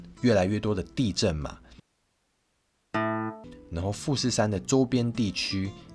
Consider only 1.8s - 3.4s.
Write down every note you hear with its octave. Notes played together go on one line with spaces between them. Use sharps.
A2